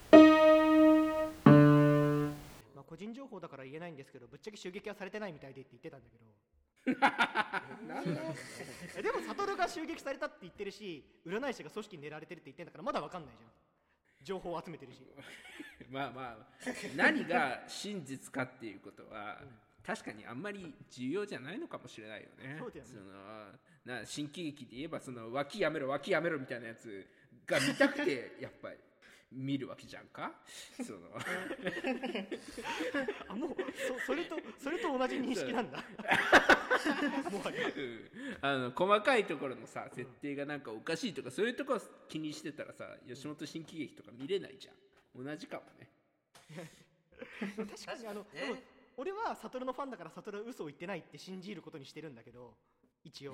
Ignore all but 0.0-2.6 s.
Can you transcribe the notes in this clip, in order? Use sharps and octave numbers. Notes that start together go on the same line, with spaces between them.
D#4
D3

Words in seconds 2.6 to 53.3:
まあ、個人情報だから言えないんですけどぶっちゃけ襲撃はされてないみたいでって言ってたんだけど。えでも悟が襲撃されたって言ってるし占い師が組織に狙われてるって言ってんだからまだわかんないじゃん情報を集めてるしまあまあ何が真実かっていうことは、確かにあんまり重要じゃないのかもしれないよね。そうだよねのな新喜劇で言えばその脇やめろ脇やめろみたいなやつが見たくて やっぱり見るわけじゃんか？そのあもうそそれとそれと同じ認識なんだあの細かいところのさ設定がなんかおかしいとかそういうところ気にしてたらさ吉本新喜劇とか見れないじゃん。同じかもね。確かにあの、ね。でも俺は悟のファンだから悟は嘘を言ってないって信じることにしてるんだけど一応。